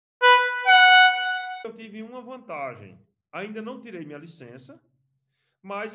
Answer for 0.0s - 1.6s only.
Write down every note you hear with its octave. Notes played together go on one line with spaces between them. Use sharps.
B4
F#5